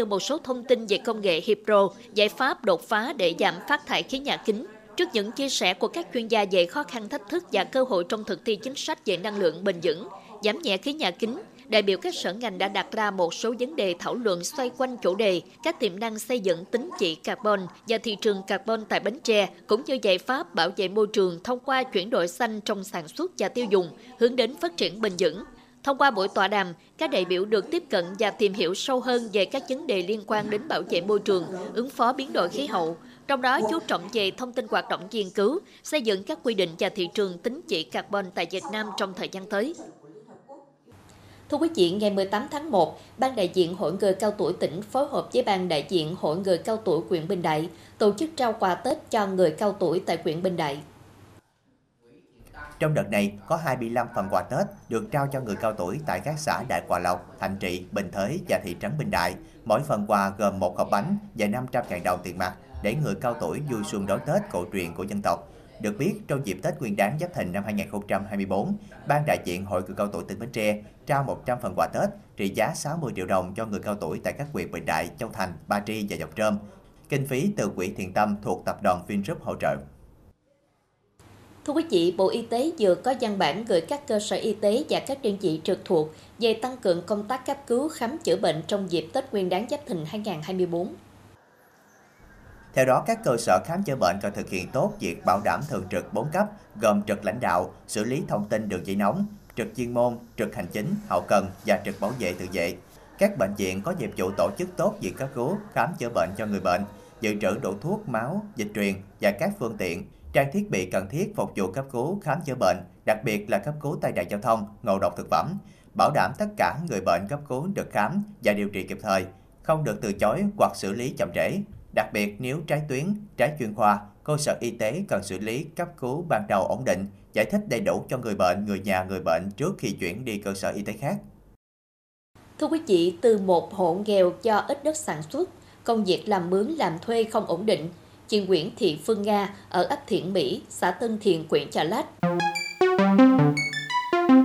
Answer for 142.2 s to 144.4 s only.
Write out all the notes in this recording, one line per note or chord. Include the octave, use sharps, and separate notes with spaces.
F3
G#5
D7
F#4
G3
C4
D3
C#7
A6
B5
F4
C4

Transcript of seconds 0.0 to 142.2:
một số thông tin về công nghệ Hydro, giải pháp đột phá để giảm phát thải khí nhà kính. Trước những chia sẻ của các chuyên gia về khó khăn thách thức và cơ hội trong thực thi chính sách về năng lượng bền vững, giảm nhẹ khí nhà kính, đại biểu các sở ngành đã đặt ra một số vấn đề thảo luận xoay quanh chủ đề các tiềm năng xây dựng tính chỉ carbon và thị trường carbon tại Bến Tre, cũng như giải pháp bảo vệ môi trường thông qua chuyển đổi xanh trong sản xuất và tiêu dùng, hướng đến phát triển bền vững. Thông qua buổi tọa đàm, các đại biểu được tiếp cận và tìm hiểu sâu hơn về các vấn đề liên quan đến bảo vệ môi trường, ứng phó biến đổi khí hậu, trong đó chú trọng về thông tin hoạt động nghiên cứu, xây dựng các quy định và thị trường tính chỉ carbon tại Việt Nam trong thời gian tới. Thưa quý vị, ngày 18 tháng 1, Ban đại diện Hội người cao tuổi tỉnh phối hợp với Ban đại diện Hội người cao tuổi huyện Bình Đại tổ chức trao quà Tết cho người cao tuổi tại huyện Bình Đại. Trong đợt này, có 25 phần quà Tết được trao cho người cao tuổi tại các xã Đại Quà Lộc, Thành Trị, Bình Thới và thị trấn Bình Đại. Mỗi phần quà gồm một hộp bánh và 500.000 đồng tiền mặt để người cao tuổi vui xuân đón Tết cổ truyền của dân tộc. Được biết, trong dịp Tết Nguyên đán Giáp Thìn năm 2024, Ban đại diện Hội người cao tuổi tỉnh Bến Tre trao 100 phần quà Tết trị giá 60 triệu đồng cho người cao tuổi tại các huyện Bình Đại, Châu Thành, Ba Tri và Dọc Trơm. Kinh phí từ Quỹ Thiện Tâm thuộc tập đoàn Vingroup hỗ trợ. Thưa quý vị, Bộ Y tế vừa có văn bản gửi các cơ sở y tế và các đơn vị trực thuộc về tăng cường công tác cấp cứu khám chữa bệnh trong dịp Tết Nguyên đán Giáp Thìn 2024. Theo đó, các cơ sở khám chữa bệnh cần thực hiện tốt việc bảo đảm thường trực 4 cấp, gồm trực lãnh đạo, xử lý thông tin đường dây nóng, trực chuyên môn, trực hành chính, hậu cần và trực bảo vệ tự vệ. Các bệnh viện có nhiệm vụ tổ chức tốt việc cấp cứu, khám chữa bệnh cho người bệnh, dự trữ đủ thuốc, máu, dịch truyền và các phương tiện, trang thiết bị cần thiết phục vụ cấp cứu, khám chữa bệnh, đặc biệt là cấp cứu tai nạn giao thông, ngộ độc thực phẩm, bảo đảm tất cả người bệnh cấp cứu được khám và điều trị kịp thời, không được từ chối hoặc xử lý chậm trễ. Đặc biệt nếu trái tuyến, trái chuyên khoa, cơ sở y tế cần xử lý cấp cứu ban đầu ổn định, giải thích đầy đủ cho người bệnh, người nhà người bệnh trước khi chuyển đi cơ sở y tế khác. Thưa quý vị, từ một hộ nghèo do ít đất sản xuất, công việc làm mướn làm thuê không ổn định, chị Nguyễn Thị Phương Nga ở ấp Thiện Mỹ, xã Tân Thiện, huyện Chợ Lách